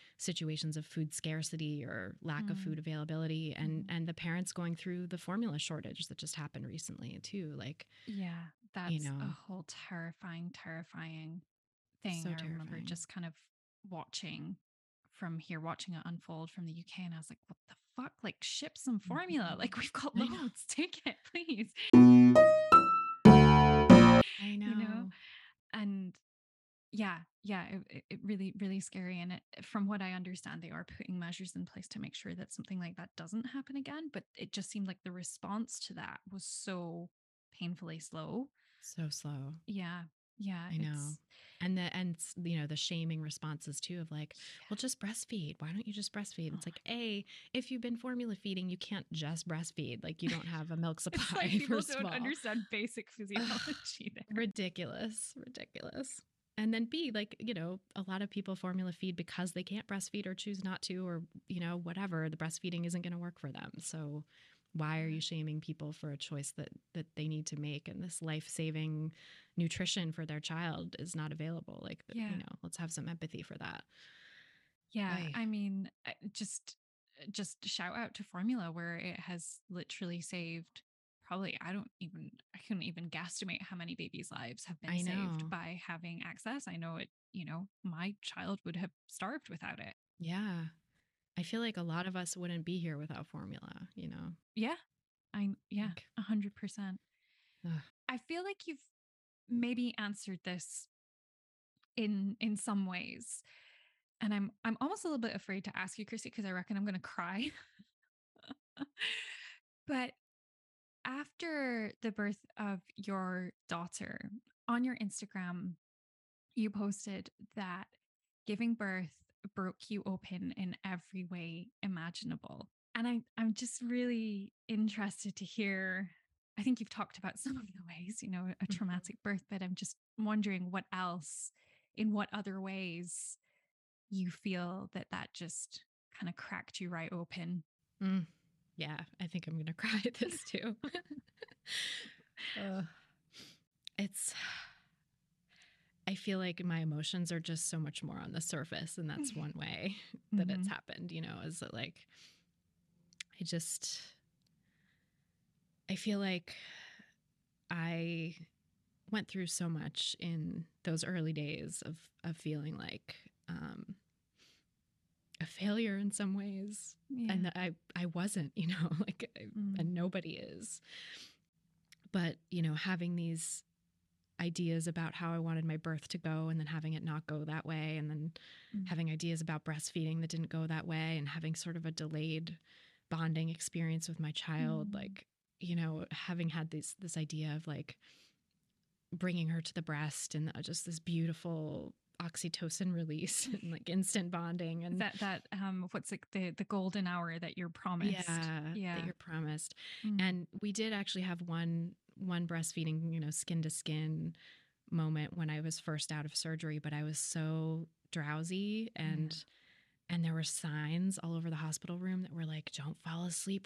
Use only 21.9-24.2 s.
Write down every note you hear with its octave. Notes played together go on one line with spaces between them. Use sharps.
B2
D#5
E6
D2
A#1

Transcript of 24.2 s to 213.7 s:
i know, You know? And yeah, yeah, it, it- really, really scary. And it, from what I understand, they are putting measures in place to make sure that something like that doesn't happen again. But it just seemed like the response to that was so painfully slow. so slow Yeah. Yeah. I know. and the and you know the shaming responses too of like well just breastfeed why don't you just breastfeed it's Oh like a if you've been formula feeding you can't just breastfeed like you don't have a milk supply It's like people don't understand basic physiology there. ridiculous ridiculous and then b like you know a lot of people formula feed because they can't breastfeed or choose not to or you know whatever the breastfeeding isn't going to work for them. So why are you mm-hmm. shaming people for a choice that that they need to make? And this life-saving nutrition for their child is not available. Like Yeah. you know let's have some empathy for that. Yeah. I mean, just just shout out to Formula where it has literally saved probably I don't even I couldn't even guesstimate how many babies' lives have been saved by having access. I know it, you know, my child would have starved without it. yeah i feel like a lot of us wouldn't be here without formula you know Yeah. I yeah, a hundred percent. I feel like you've maybe answered this in in some ways. And I'm I'm almost a little bit afraid to ask you, Christy, because I reckon I'm gonna cry. but after the birth of your daughter on your Instagram, you posted that giving birth broke you open in every way imaginable. And I, I'm just really interested to hear. I think you've talked about some of the ways, you know, a Mhm. traumatic birth, but I'm just wondering what else, in what other ways you feel that that just kind of cracked you right open. Mm, yeah, I think I'm gonna cry at this too. Ugh. it's. I feel like my emotions are just so much more on the surface, and that's one way that it's Mhm. happened. You know, is that like I just I feel like I went through so much in those early days of of feeling like um, a failure in some ways Yeah. and that I I wasn't, you know, like Mm. and nobody is. But, you know, having these ideas about how I wanted my birth to go and then having it not go that way and then Mm. having ideas about breastfeeding that didn't go that way and having sort of a delayed bonding experience with my child Mm. like, you know, having had this this idea of like bringing her to the breast and just this beautiful oxytocin release and like instant bonding and that that um what's like the the golden hour that you're promised. yeah, Yeah. that you're promised. Mm. And we did actually have one one breastfeeding, you know, skin to skin moment when I was first out of surgery, but I was so drowsy and and there were signs all over the hospital room that were like don't fall asleep